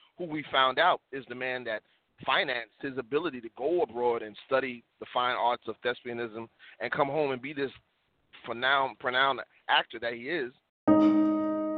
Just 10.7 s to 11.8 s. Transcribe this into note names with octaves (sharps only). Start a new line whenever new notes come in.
G#3 D#4